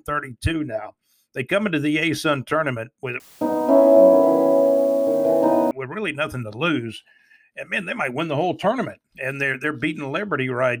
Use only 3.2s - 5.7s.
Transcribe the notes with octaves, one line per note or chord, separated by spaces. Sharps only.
B3 D#4
C#4 E4
F#3
D#3
E3
D#3
E3
B3 D#4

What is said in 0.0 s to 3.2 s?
32 now. They come into the ASUN tournament with,